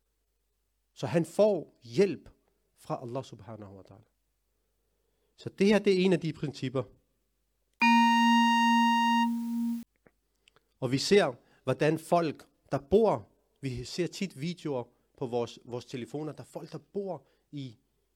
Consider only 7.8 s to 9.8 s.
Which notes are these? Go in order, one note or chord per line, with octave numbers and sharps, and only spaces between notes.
A#3 A#5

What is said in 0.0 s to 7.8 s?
Så han får hjælp fra Allah subhanahu wa ta'ala. Så det her det er en af de principper.